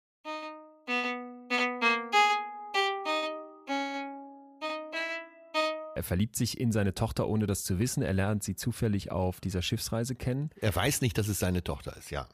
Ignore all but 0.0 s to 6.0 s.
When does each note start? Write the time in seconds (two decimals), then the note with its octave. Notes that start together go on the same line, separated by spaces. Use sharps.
0.25 D#4
0.87 B3
1.50 B3
1.81 A#3
2.12 G#4
2.74 G4
3.05 D#4
3.68 C#4
4.62 D#4
4.92 E4
5.55 D#4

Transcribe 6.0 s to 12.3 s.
Er verliebt sich in seine Tochter, ohne das zu wissen. Er lernt sie zufällig auf dieser Schiffsreise kennen. Er weiß nicht, dass es seine Tochter ist, ja.